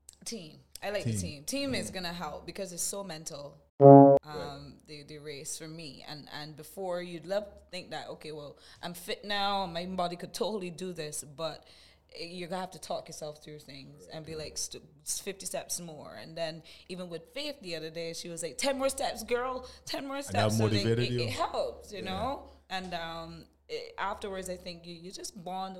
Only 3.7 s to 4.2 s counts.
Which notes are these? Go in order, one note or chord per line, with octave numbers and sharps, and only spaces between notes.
C#3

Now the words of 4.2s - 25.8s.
um, the the race for me. And and before you'd love to think that okay, well I'm fit now, my body could totally do this, but you're gonna have to talk yourself through things and be like st- 50 steps more and then even with faith the other day she was like 10 more steps girl 10 more steps so it, you? it helps you know and um it, afterwards i think you, you just bond a